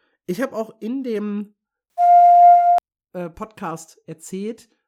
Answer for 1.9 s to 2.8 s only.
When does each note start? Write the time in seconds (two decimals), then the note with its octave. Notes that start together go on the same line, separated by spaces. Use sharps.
1.98 F5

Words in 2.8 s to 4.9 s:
äh, Podcast erzählt,